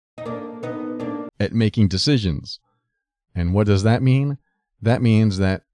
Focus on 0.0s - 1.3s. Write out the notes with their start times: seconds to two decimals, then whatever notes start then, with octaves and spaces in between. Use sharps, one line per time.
0.18 D#4
0.26 A#3 D4
0.63 B3 D#4
1.00 A#3 D4